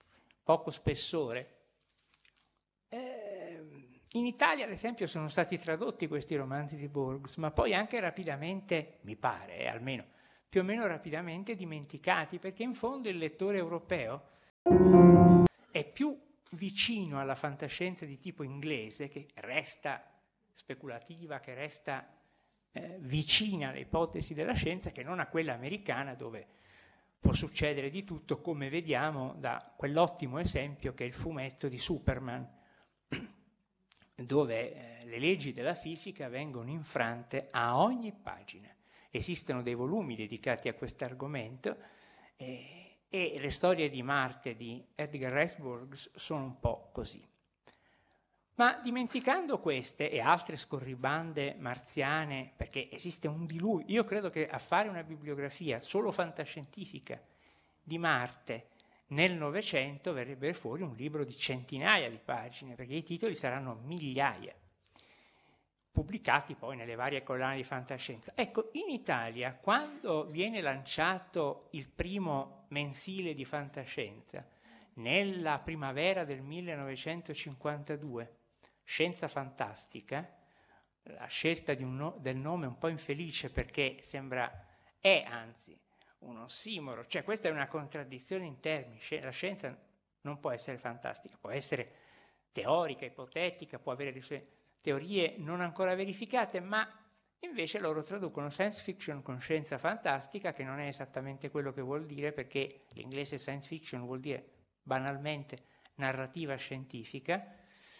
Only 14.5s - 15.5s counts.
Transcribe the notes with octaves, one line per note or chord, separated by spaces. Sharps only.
F4
D2 F#3 F#4
C#3 E3 F3 F4
G#1 F3 F4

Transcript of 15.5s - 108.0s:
è più vicino alla fantascienza di tipo inglese, che resta speculativa, che resta eh, vicina alle ipotesi della scienza, che non a quella americana dove può succedere di tutto, come vediamo da quell'ottimo esempio che è il fumetto di Superman dove eh, le leggi della fisica vengono infrante a ogni pagina. Esistono dei volumi dedicati a questo argomento eh, e le storie di Marte di Edgar Rice Burroughs sono un po' così. Ma dimenticando queste e altre scorribande marziane, perché esiste un diluvio, io credo che a fare una bibliografia solo fantascientifica di Marte nel Novecento verrebbe fuori un libro di centinaia di pagine, perché i titoli saranno migliaia, pubblicati poi nelle varie collane di fantascienza. Ecco, in Italia, quando viene lanciato il primo mensile di fantascienza, nella primavera del 1952, Scienza Fantastica, la scelta no- del nome un po' infelice perché sembra, è anzi, un ossimoro, cioè questa è una contraddizione in termini, la scienza non può essere fantastica, può essere teorica, ipotetica, può avere le teorie non ancora verificate, ma invece loro traducono science fiction con scienza fantastica, che non è esattamente quello che vuol dire, perché l'inglese science fiction vuol dire banalmente narrativa scientifica,